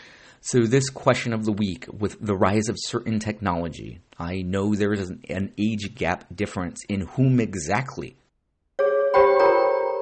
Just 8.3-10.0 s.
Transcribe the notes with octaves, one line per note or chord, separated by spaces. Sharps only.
G#4 C#5
G4 C5 C#5 G5 B5
F4 A4 A#4 C#5 G5 A#5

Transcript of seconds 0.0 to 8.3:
So, this question of the week with the rise of certain technology, I know there is an age gap difference in whom exactly